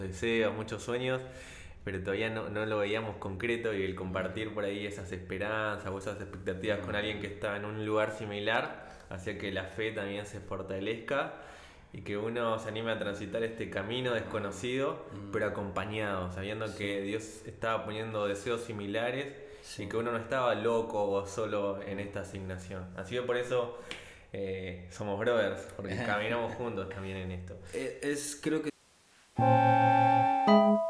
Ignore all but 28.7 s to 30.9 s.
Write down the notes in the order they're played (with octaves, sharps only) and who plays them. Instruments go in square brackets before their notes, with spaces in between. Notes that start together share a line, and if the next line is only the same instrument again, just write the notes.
[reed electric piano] A#2 C5 [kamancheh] C#4 A5 [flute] G5
[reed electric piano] G#3 [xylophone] E5 B5 D#6